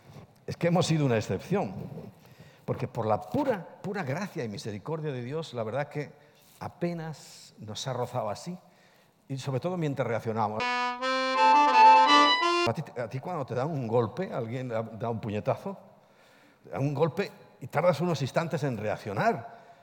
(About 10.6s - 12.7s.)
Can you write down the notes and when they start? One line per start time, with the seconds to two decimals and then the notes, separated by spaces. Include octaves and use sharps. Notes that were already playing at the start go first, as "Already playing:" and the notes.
Already playing: B3
11.01 C4
11.36 C4 A5
11.54 D4
11.67 C4
11.72 B3 A5
11.83 C4
11.95 C4
12.07 D4 B5
12.42 F4